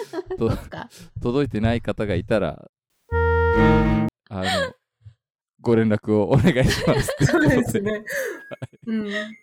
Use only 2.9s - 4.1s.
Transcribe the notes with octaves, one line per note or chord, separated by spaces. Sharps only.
E2 A#4
G#1 A2 D#3